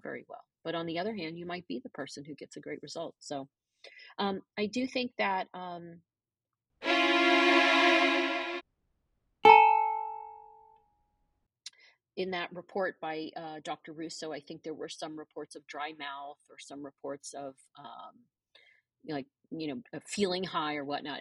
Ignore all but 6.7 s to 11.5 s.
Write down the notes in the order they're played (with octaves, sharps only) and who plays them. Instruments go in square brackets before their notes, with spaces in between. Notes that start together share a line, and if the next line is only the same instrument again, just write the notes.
[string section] C#4 E4 F4
[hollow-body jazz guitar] A4 [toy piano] G#5 A#5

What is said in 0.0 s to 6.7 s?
very well. But on the other hand, you might be the person who gets a great result. So um, I do think that um,